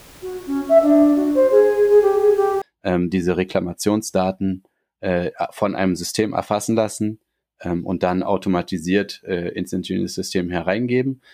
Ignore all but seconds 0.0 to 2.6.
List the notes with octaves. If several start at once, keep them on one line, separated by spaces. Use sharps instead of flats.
F#4
C#4
E5
D4
F#4
C5
G#4
G#4
G4
G#4
G4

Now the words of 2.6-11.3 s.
ähm, diese Reklamationsdaten äh, von einem System erfassen lassen ähm, und dann automatisiert äh, ins Engineering-System hereingeben.